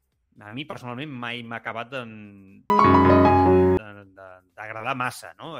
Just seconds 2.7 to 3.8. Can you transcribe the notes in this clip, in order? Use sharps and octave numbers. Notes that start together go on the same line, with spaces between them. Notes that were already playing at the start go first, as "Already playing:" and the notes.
Already playing: G#3 B5
F#2 C#6
B5
F#2
D#5
F#2 G#5
F#3